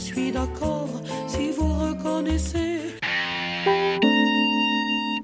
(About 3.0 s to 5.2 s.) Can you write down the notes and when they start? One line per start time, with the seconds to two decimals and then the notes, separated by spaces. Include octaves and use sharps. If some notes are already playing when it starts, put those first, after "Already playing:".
3.03 F2 G#2
3.66 G4 G5 B5
4.03 A3 C4 D4 A#5